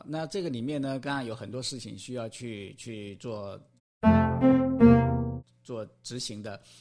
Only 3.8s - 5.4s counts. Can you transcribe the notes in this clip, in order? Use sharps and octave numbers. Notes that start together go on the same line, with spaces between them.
F2 C3 A3
C4
E2 C3 A#3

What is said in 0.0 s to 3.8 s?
那这个里面呢，刚刚有很多事情需要去去做